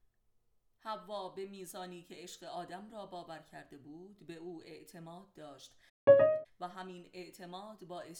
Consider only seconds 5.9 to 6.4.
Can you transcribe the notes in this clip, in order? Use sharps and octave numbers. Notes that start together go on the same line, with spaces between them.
C#5
D#5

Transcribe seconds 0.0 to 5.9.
حوا به میزانی که عشق آدم را باور کرده بود به او اعتماد داشت